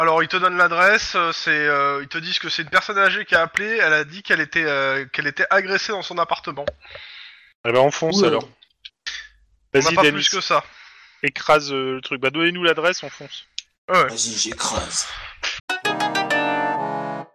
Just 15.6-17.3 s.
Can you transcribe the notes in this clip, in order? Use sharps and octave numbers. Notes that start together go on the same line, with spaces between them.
F#4
C3 D#3 G3 A#3 D#4 G#4
G#4
G4
C#3 F#3 A#3 D4 D#4
C#3 E3 G#3